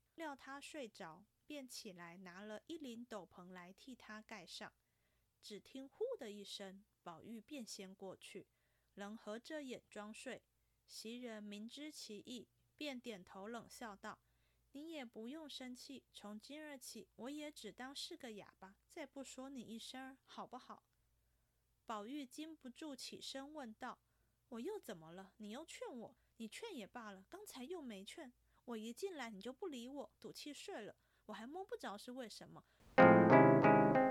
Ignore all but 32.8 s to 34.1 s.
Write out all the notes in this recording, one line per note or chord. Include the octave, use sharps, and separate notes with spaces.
A2 F3 G#3 C4
C3 D#3 G#3 C#4 E4
C3 D#3 G#3 C#4 E4
G#3 C4